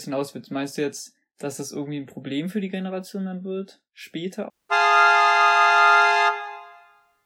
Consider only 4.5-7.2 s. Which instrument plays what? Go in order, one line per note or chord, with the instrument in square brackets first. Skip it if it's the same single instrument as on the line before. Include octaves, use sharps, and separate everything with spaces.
[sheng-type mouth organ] G#4 F5 A5 C6 D#6 F6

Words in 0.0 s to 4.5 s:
hinaus willst. Meinst du jetzt, dass das irgendwie ein Problem für die Generation dann wird? Später